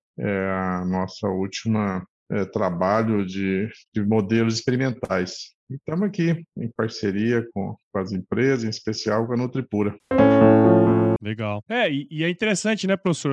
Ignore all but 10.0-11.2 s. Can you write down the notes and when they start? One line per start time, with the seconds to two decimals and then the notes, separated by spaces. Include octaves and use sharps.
10.11 C4
10.18 A2 C#4
10.41 A2
10.64 F3
10.87 A2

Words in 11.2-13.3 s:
Legal. É, e, e, é interessante, né, professor?